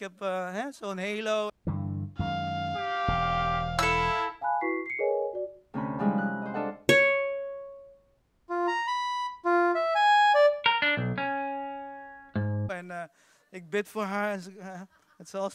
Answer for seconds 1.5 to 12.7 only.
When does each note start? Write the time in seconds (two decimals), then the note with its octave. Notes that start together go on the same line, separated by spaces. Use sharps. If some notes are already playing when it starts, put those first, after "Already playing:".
1.67 G2 D3 E3
2.19 F#2 D#3 G#3 F5
2.75 G4
3.08 E1
3.79 E4 A4 E6
4.41 F5 G#5 A5 B5 F#6
4.61 E4 F#4 B4 C#6 B6 C7
4.86 C7 C#7
4.99 G#4 A#4 B4 C#5 D#5 G#5
5.33 F#4 D5
5.74 D2 C3 C#4 B5
5.99 F3 G3 G#3 D#4 E4
6.18 F#6
6.42 C5 D#5
6.54 D4 F4 A4 D#5 F#5
6.89 C#5
8.50 F4
8.67 A#5
8.87 B5
9.45 F4
9.75 E5
9.95 G#5
10.35 D5
10.66 A#4
10.82 D4
10.97 B1
11.18 C#4
12.36 G#2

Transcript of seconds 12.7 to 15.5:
en uh, ik bid voor haar. En, uh, het zoals